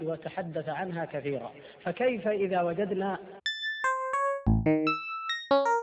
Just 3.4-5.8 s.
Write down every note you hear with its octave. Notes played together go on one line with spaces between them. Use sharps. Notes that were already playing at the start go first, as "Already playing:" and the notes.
A6
C5
C#5
A1
D#3
E6
A#6
C#4
A#4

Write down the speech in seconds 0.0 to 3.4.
يتحدث عنها كثيرا. فكيف إذا وجدنا